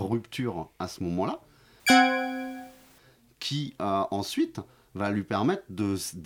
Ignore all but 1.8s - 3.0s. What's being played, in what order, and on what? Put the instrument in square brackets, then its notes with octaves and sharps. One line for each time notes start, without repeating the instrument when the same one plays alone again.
[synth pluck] C4 F#5 G#6 D7